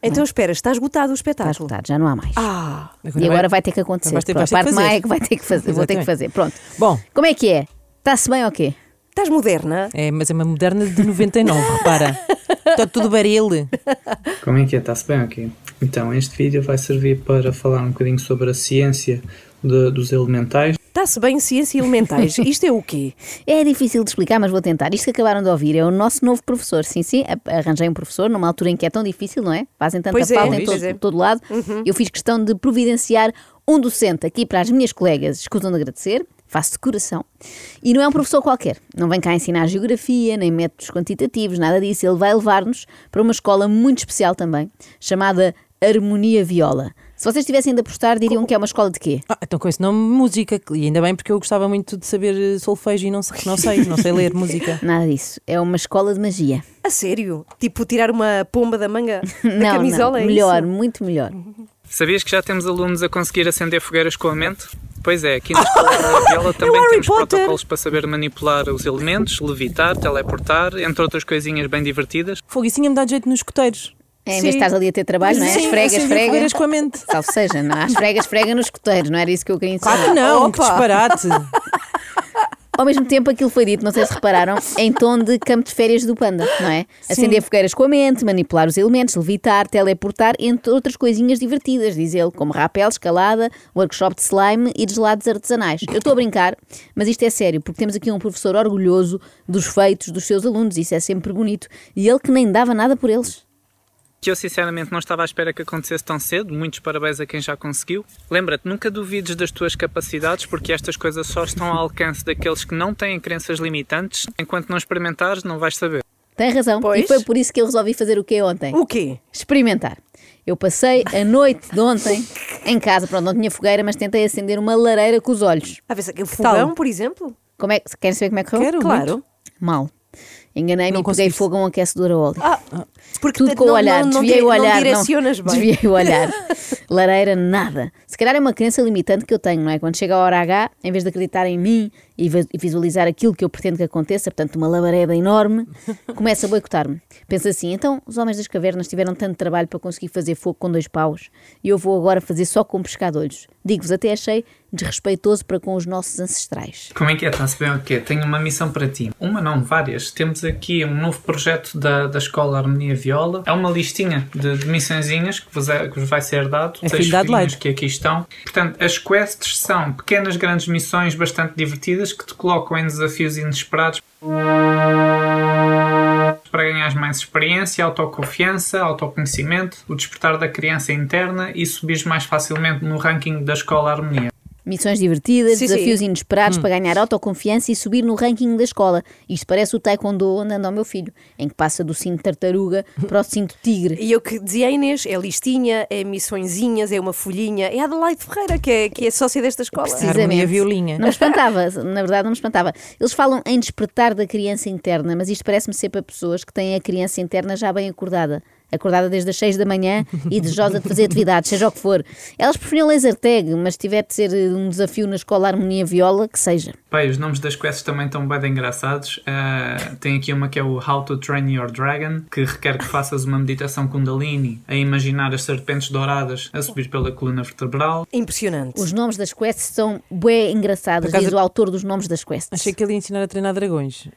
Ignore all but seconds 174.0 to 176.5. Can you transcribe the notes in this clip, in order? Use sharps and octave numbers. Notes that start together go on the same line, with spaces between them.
D#3 D#4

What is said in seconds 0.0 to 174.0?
é? Então espera, está esgotado o está espetáculo. esgotado, já não há mais. Ah, e agora vai, ter que acontecer. ter- Pronto, a parte má é que vai ter que fazer, vou ter que fazer. Pronto. Bom, Como é que é? Está-se bem ou quê? Estás moderna? é, mas é uma moderna de 99, repara. Está tudo baril. Como é que é? Está-se bem aqui? Então, este vídeo vai servir para falar um bocadinho sobre a ciência de- dos elementais. Está-se bem ciência elementais. Isto é o quê? É difícil de explicar, mas vou tentar. Isto que acabaram de ouvir é o nosso novo professor. Sim, sim, arranjei um professor numa altura em que é tão difícil, não é? Fazem tanta Pois é, falta em pois todo, é. todo lado. Eu fiz questão de providenciar um docente aqui para as minhas colegas. Escutam de agradecer. Faço de coração. E não é um professor qualquer. Não vem cá ensinar geografia, nem métodos quantitativos, nada disso. Ele vai levar-nos para uma escola muito especial também, chamada Harmonia Viola. Se vocês tivessem de apostar, diriam que é uma escola de quê? Ah, então com esse nome, música. E ainda bem porque eu gostava muito de saber eh, solfejo e não sei, não sei, não sei ler música. Nada disso. É uma escola de magia. A sério? Tipo tirar uma pomba da manga da não, camisola? não. é melhor, isso? muito melhor. Sabias que já temos alunos a conseguir acender fogueiras com a mente? Pois é, aqui na Escola de Viola também Harry temos Potter. protocolos para saber manipular os elementos, levitar, teleportar, entre outras coisinhas bem divertidas. Fogo, isso tinha-me dado jeito nos escuteiros. É, em vez de estás ali a ter trabalho, não é? Esfrega, fogueiras com a mente. Salve seja, não há esfrega, esfrega nos escuteiros, não era isso que eu queria ensinar. Claro que não, que Opa! disparate. Ao mesmo tempo, aquilo foi dito, não sei se repararam, em tom de campo de férias do panda, não é? Acender fogueiras com a mente, manipular os elementos, levitar, teleportar, entre outras coisinhas divertidas, diz ele, como rapel, escalada, workshop de slime e de gelados artesanais. Eu estou a brincar, mas isto é sério, porque temos aqui um professor orgulhoso dos feitos dos seus alunos, isso é sempre bonito, e ele que nem dava nada por eles. Que eu sinceramente não estava à espera que acontecesse tão cedo. Muitos parabéns a quem já conseguiu. Lembra-te, nunca duvides das tuas capacidades, porque estas coisas só estão ao alcance daqueles que não têm crenças limitantes. Enquanto não experimentares, não vais saber. Tem razão, Pois. e foi por isso que eu resolvi fazer o que ontem. O quê? experimentar. Eu passei a noite de ontem em casa, pronto, não tinha fogueira, mas tentei acender uma lareira com os olhos. A ver, o tal? fogão, por exemplo? Como é que querem saber como é que correu? Quero, Claro. muito. Mal. Enganei-me Não e peguei fogo a um aquecedor a óleo. Ah, porque Tudo com o não- olhar, não, não, desviei o olhar. Não direcionas bem. Desviei o olhar. Lareira, nada. Se calhar é uma crença limitante que eu tenho, não é? Quando chega a hora H, em vez de acreditar em mim e vi- visualizar aquilo que eu pretendo que aconteça, portanto, uma labareda enorme, começa a boicotar-me. Penso assim, então os homens das cavernas tiveram tanto trabalho para conseguir fazer fogo com dois paus e eu vou agora fazer só com pescadolhos. Digo-vos, até achei desrespeitoso para com os nossos ancestrais. Como é que é? Está-se bem o quê? Tenho uma missão para ti. Uma não, várias. Temos aqui um novo projeto da, da Escola Harmonia Viola. É uma listinha de, de missõezinhas que vos, é- que vos vai ser dado. É Seis filho de que aqui estão. Portanto, as quests são pequenas, grandes missões bastante divertidas que te colocam em desafios inesperados